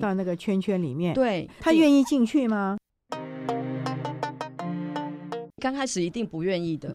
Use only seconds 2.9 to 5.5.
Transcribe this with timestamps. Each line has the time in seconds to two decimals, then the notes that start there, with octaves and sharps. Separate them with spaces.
3.12 C3 D#3 D#4
3.49 A#3
3.86 C4
4.05 D4
4.23 D4
4.41 D#4
4.59 D3 F3 F4
4.96 D4
5.32 A#3